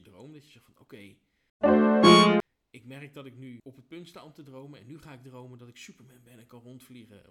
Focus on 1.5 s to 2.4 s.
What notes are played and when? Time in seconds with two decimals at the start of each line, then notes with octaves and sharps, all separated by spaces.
1.63 A3 D4 F#4 C5
2.03 F3 G#3 F4 C#6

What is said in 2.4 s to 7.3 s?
ik merk dat ik nu op het punt sta om te dromen. En nu ga ik dromen dat ik Superman ben en kan rondvliegen.